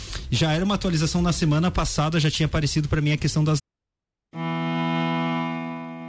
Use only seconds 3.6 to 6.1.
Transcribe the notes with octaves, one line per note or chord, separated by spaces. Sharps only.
E3 B3